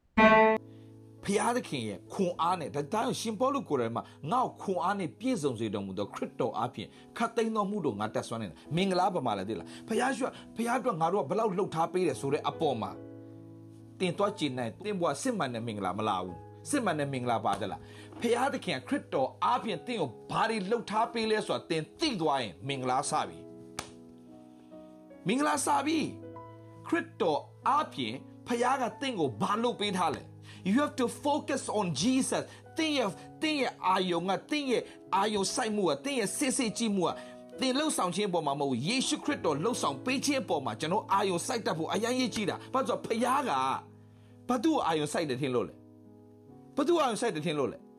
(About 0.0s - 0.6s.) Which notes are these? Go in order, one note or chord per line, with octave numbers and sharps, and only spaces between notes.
A3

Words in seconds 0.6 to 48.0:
ဖျားသခင်ရဲ့ခွန်အားနဲ့ဒါတောင်ရှင်ပေါလုကိုယ်တိုင်မှာငါ့ခွန်အားနဲ့ပြည့်စုံစေတော်မူသောခရစ်တော်အားဖြင့်ခတ်သိမ်းတော်မူတော့ငါတက်ဆွမ်းနေတာမင်္ဂလာပါမလားတိလားဖျားရွှဖျားအတွက်ငါတို့ကဘလောက်လှုပ်ထားပေးတယ်ဆိုတဲ့အပေါ်မှာတင်သွားကျင်နိုင်တင်ဘွားစစ်မှန်တဲ့မင်္ဂလာမလားဘူးစစ်မှန်တဲ့မင်္ဂလာပါကြလားဖျားသခင်ခရစ်တော်အားဖြင့်တင့်ကိုဘာတွေလှုပ်ထားပေးလဲဆိုတာတင်သိသွားရင်မင်္ဂလာစပြီမင်္ဂလာစပြီခရစ်တော်အားဖြင့်ဖျားကတင့်ကိုဘာလုပ်ပေးထားလဲ you have to focus on Jesus တင်းရဲ့တင်းရဲ့အာယုံကတင်းရဲ့အာယုံစိုက်မှုကတင်းရဲ့စစ်စစ်ကြည့်မှုကတင်လှုပ်ဆောင်ခြင်းပေါ်မှာမဟုတ်ယေရှုခရစ်တော်လှုပ်ဆောင်ပေးခြင်းပေါ်မှာကျွန်တော်အာယုံစိုက်တတ်ဖို့အရင်ရေးကြည့်တာဘာလို့ဖခင်ကဘာသူ့အာယုံစိုက်တယ်ထင်လို့လဲဘာသူ့အာယုံစိုက်တယ်ထင်လို့လဲ